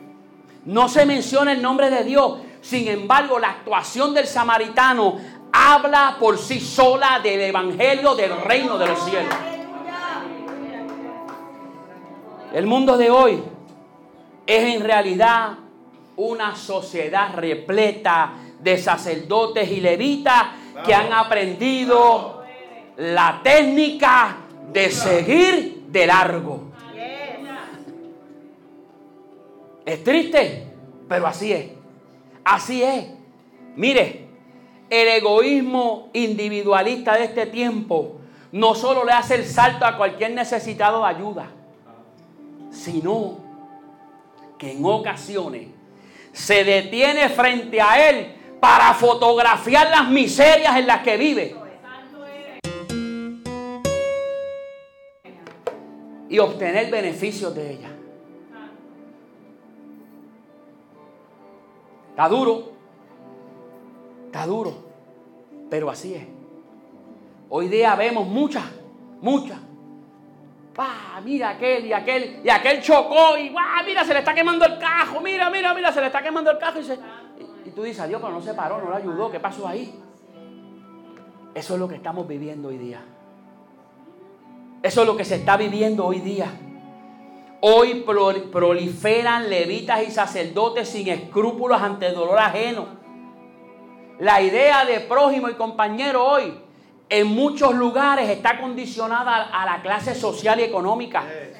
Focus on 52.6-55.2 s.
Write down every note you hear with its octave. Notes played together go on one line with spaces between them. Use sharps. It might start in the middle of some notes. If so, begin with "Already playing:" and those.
F3
A#3
B3
C#5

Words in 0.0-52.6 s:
No se menciona el nombre de Dios. Sin embargo, la actuación del samaritano habla por sí sola del evangelio del reino de los cielos. El mundo de hoy es en realidad una sociedad repleta de sacerdotes y levitas que han aprendido la técnica de seguir de largo. Es triste, pero así es. Así es. Mire, el egoísmo individualista de este tiempo no solo le hace el salto a cualquier necesitado de ayuda, sino que en ocasiones se detiene frente a él para fotografiar las miserias en las que vive